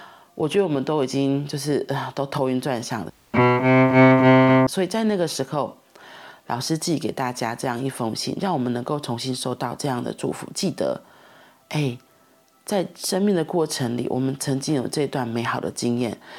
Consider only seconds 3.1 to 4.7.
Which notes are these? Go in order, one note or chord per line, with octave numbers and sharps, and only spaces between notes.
B2
C3
C3
C3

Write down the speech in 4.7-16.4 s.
所以在那个时候，老师寄给大家这样一封信，让我们能够重新收到这样的祝福。记得，哎，在生命的过程里，我们曾经有这段美好的经验，